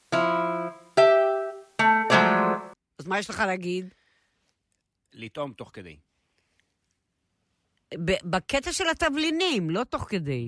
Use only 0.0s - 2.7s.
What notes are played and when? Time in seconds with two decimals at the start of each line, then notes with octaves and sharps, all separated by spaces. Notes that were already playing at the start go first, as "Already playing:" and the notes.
0.12 F3 E4
0.97 G4 E5
1.79 A3
2.10 F3 F#3 G#3 A3 C5 D5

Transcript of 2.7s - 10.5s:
אז מה יש לך להגיד? לטעום תוך כדי. ב- בקטע של התבלינים, לא תוך כדי.